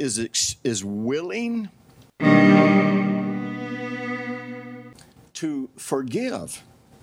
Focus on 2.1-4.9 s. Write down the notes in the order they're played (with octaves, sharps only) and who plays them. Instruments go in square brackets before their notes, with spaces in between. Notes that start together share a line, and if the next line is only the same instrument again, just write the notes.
[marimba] B2 A#3 D4 [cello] D#3 G3
[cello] B3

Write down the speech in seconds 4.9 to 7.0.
to forgive.